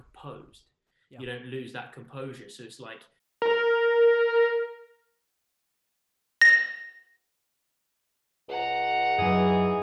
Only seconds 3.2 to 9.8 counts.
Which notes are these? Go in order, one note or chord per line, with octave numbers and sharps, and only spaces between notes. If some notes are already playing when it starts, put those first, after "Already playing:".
A#4
A#6
C#2 F#5 A#5
F#2 E3 F#3 D#4 G#4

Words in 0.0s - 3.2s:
composed. Yeah. You don't lose that composure. So it's like